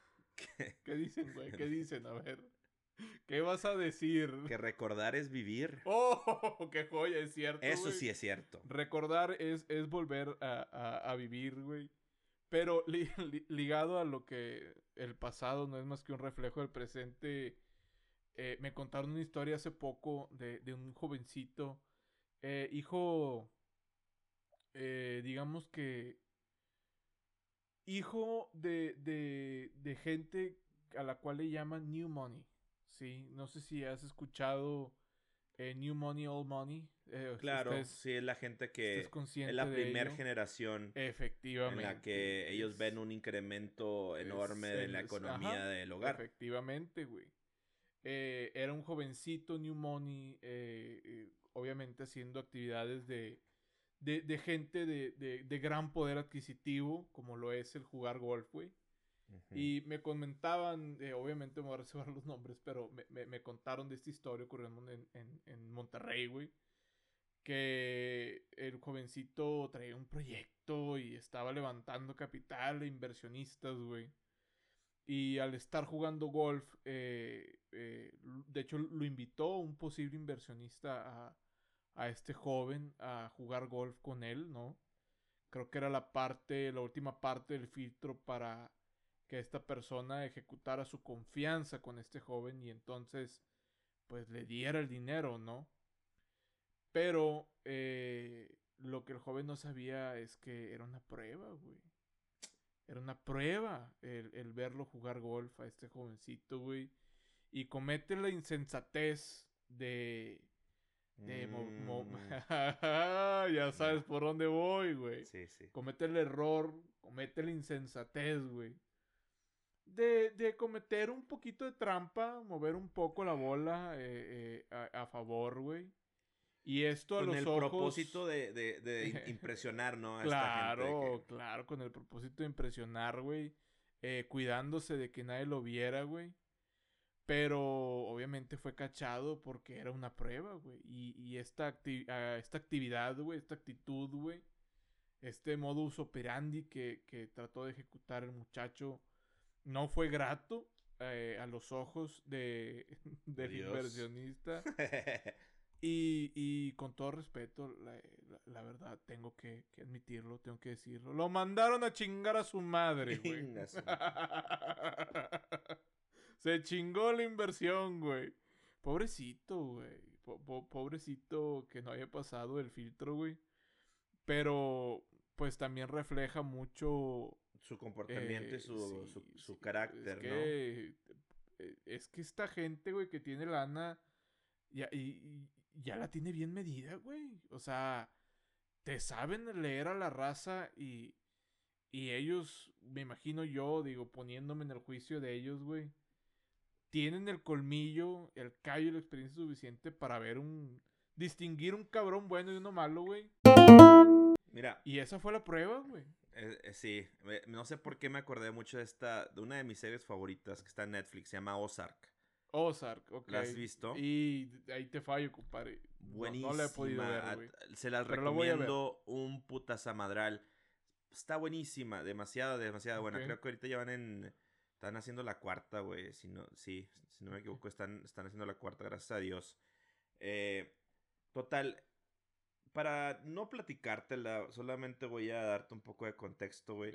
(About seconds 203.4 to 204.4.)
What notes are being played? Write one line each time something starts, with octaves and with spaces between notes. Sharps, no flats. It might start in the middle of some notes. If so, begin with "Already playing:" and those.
C4
F4
A#3
E4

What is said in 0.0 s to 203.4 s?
¿Qué dicen, güey? ¿Qué dicen? A ver. ¿Qué vas a decir? que recordar es vivir. ¡Oh! ¡Qué joya! Es cierto. Eso güey. sí es cierto. Recordar es, es volver a, a- a vivir, güey. Pero li- li- ligado a lo que el pasado no es más que un reflejo del presente. Eh, me contaron una historia hace poco de, de un jovencito. eh, hijo. eh, digamos que. Hijo de, de, de gente a la cual le llaman New Money. Sí, no sé si has escuchado eh, New Money, Old Money. Eh, Claro, sí, es la gente que consciente es la primera generación Efectivamente. en la que ellos es- ven un incremento es- enorme de la es- economía ajá, del hogar. Efectivamente, güey. Eh, era un jovencito New Money, eh, eh, obviamente haciendo actividades de, de, de gente de, de- de gran poder adquisitivo, como lo es el jugar golf, güey. Y me comentaban, eh, obviamente me voy a reservar los nombres, pero me, me- me contaron de esta historia ocurriendo en, en, en Monterrey, güey. Que el jovencito traía un proyecto y estaba levantando capital e inversionistas, güey. Y al estar jugando golf, eh, eh, de hecho lo invitó un posible inversionista a, a este joven a jugar golf con él, ¿no? Creo que era la parte, la última parte del filtro para que esta persona ejecutara su confianza con este joven y entonces pues le diera el dinero, ¿no? Pero eh, lo que el joven no sabía es que era una prueba, güey. Era una prueba el, el verlo jugar golf a este jovencito, güey. Y comete la insensatez de... de mo- mo- Mm, ya sabes por dónde voy, güey sí, sí. comete el error, comete la insensatez, güey. De, de cometer un poquito de trampa, mover un poco la bola eh, eh, a, a favor, güey. Y esto a Con los el ojos... propósito de, de- de impresionar, ¿no? A esta Claro, gente. que- claro, con el propósito de impresionar, güey. eh, cuidándose de que nadie lo viera, güey. Pero obviamente fue cachado porque era una prueba, güey. Y, y esta, acti- ah, esta actividad, güey, esta actitud, güey. Este modus operandi que, que trató de ejecutar el muchacho no fue grato eh, a los ojos de, del Dios. inversionista. Y, y con todo respeto, la, la- la verdad, tengo que, que admitirlo, tengo que decirlo. Lo mandaron a chingar a su madre, güey. Se chingó la inversión, güey. Pobrecito, güey. Po- po- pobrecito que no haya pasado el filtro, güey. Pero, pues también refleja mucho su comportamiento y eh, su, sí, su, su sí, carácter, es ¿no? que, eh, Es que esta gente, güey, que tiene lana, ya, y, y- ya la tiene bien medida, güey. O sea, te saben leer a la raza y, y ellos, me imagino yo, digo, poniéndome en el juicio de ellos, güey, tienen el colmillo, el callo y la experiencia suficiente para ver un... Distinguir un cabrón bueno y uno malo, güey.